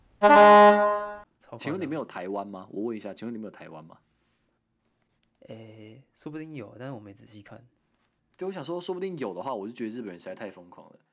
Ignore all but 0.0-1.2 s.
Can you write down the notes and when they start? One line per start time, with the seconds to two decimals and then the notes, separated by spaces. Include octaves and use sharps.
0.23 G#3
0.29 D4
0.35 G#3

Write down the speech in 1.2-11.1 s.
超。请问你们有台湾吗？我问一下，请问你们有台湾吗？诶，说不定有，但是我没仔细看。对，我想说，说不定有的话，我就觉得日本人实在太疯狂了。